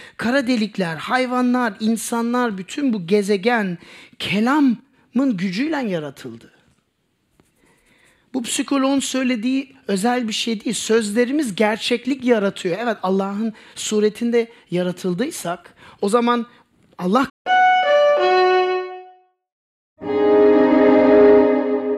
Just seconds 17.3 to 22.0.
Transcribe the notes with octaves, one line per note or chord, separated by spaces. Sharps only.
F#5
D5
F#4
C4 D4 D#4 G#4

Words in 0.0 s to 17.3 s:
kara delikler, hayvanlar, insanlar, bütün bu gezegen kelamın gücüyle yaratıldı. Bu psikoloğun söylediği özel bir şey değil. Sözlerimiz gerçeklik yaratıyor. Evet Allah'ın suretinde yaratıldıysak o zaman Allah